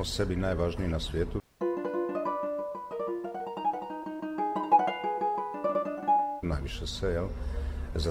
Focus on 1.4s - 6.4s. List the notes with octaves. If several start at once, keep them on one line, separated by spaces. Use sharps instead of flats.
F4 B4
D4
B4
F4
D4
D#5
B4 D5
D4
B4
B4
A#4 D#5
D5
F4 B4
A#4 F5
F#5
A#4
A#5
D#4 A#5
G#5
B4 F#5
A#5
D#4
D#4
D#4
G#4
D#4 B5
A#5
B4 G#5
F#5
B4 F5
G#4
G#4
B4
D4
D5
D4
D5
D4 D#5
F#5
D4
G#5
D4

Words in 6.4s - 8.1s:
najviše se, jel, za